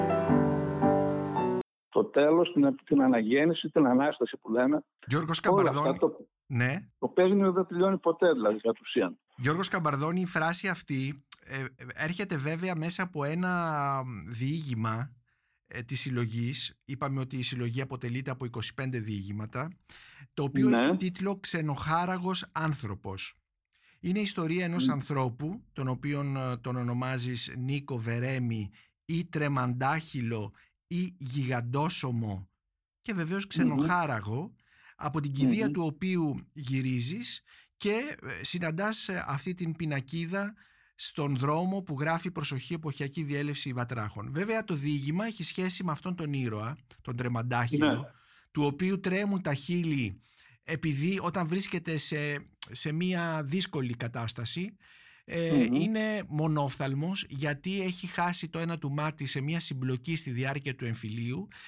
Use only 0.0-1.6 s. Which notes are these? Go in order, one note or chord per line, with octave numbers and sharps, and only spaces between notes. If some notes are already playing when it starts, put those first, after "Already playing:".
Already playing: F#2 E3 G3 G5
E5
E2 D3 G3
G2 D3 G3 G5
B2 F#3 A5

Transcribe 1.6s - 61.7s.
το τέλος, την, την αναγέννηση, την ανάσταση που λέμε. Γιώργος Καμπαρδόνη. Το, ναι. το παίγνιο δεν τελειώνει ποτέ, δηλαδή, κατ' ουσίαν. Γιώργος Καμπαρδόνη, η φράση αυτή ε, έρχεται βέβαια μέσα από ένα διήγημα ε, της συλλογής. Είπαμε ότι η συλλογή αποτελείται από 25 διηγήματα, το οποίο Ναι. έχει τίτλο «Ξενοχάραγος άνθρωπος». Είναι η ιστορία ενός ανθρώπου, τον οποίον ε, τον ονομάζεις Νίκο Βερέμι ή Τρεμαντάχυλο ή Γιγαντόσωμο και βεβαίως ξενοχάραγο, από την κηδεία Μμμ. του οποίου γυρίζεις και ε, συναντάς ε, αυτή την πινακίδα στον δρόμο που γράφει προσοχή εποχιακή διέλευση βατράχων. Βέβαια το διήγημα έχει σχέση με αυτόν τον ήρωα, τον Τρεμαντάχυλο, Ναι. του οποίου τρέμουν τα χείλη επειδή όταν βρίσκεται σε, σε μια δύσκολη κατάσταση ε, Μμμ. είναι μονόφθαλμος γιατί έχει χάσει το ένα του μάτι σε μια συμπλοκή στη διάρκεια του εμφυλίου